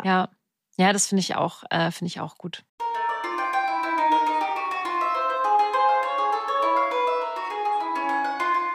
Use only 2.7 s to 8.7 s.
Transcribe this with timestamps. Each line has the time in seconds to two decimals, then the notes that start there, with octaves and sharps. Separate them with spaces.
2.80 A#4
2.94 A3
3.09 D5
3.24 F4
3.38 G5
3.53 G5
3.68 E4
3.83 E4
3.98 D#4
4.12 A#4
4.27 D#4
4.41 G4
4.56 F#4
4.71 F#4
4.85 F4
5.01 E5
5.14 C5
5.30 C5
5.44 G#4
5.59 G#4
5.73 C5
5.89 F5
6.03 C#5
6.18 G#4
6.32 A4
6.48 C#5
6.62 E4
6.76 F5
6.91 B4
7.07 E5
7.22 A#4
7.36 F#4
7.50 G#4
7.65 G#4
7.80 E4
7.96 C#4
8.09 F#5
8.24 F#5
8.40 F4
8.54 F4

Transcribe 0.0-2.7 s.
ja. Ja, das finde ich auch, äh, finde ich auch gut.